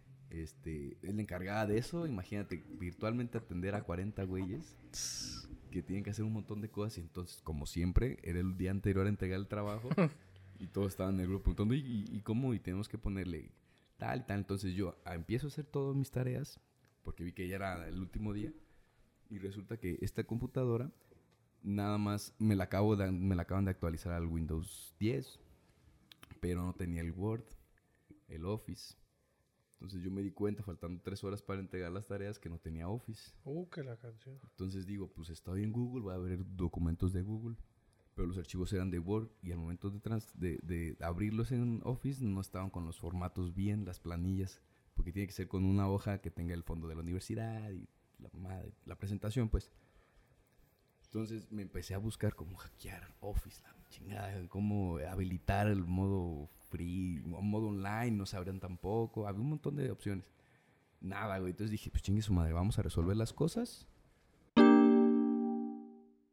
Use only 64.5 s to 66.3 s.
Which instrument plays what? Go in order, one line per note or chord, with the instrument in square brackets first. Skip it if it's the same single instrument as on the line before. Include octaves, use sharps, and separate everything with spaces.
[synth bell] A#3 D4 G4 G5